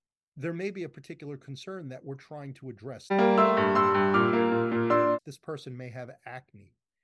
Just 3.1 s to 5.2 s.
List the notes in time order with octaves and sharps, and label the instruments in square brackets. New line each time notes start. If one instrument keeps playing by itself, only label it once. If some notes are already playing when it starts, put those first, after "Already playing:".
Already playing: [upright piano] G3
A#3
A3 C6 E6
G2
G2 C6 E6
G2
A#2 D6 F6
A#3
A#2
A#2
D4 C6 E6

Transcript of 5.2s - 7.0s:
This person may have acne